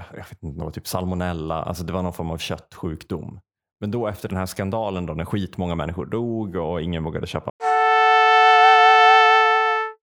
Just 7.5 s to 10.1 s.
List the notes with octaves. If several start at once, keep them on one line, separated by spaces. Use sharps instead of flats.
A4 F#5